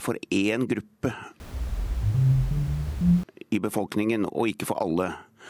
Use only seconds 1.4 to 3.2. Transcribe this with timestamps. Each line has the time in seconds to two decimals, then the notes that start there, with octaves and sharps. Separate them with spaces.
1.53 B1
1.69 F1
1.86 A#1
2.02 G#2
2.14 C3
2.34 F1
2.51 D3
2.67 C2
2.88 C#2
3.01 F3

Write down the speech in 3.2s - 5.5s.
i befolkningen, og ikke for alle.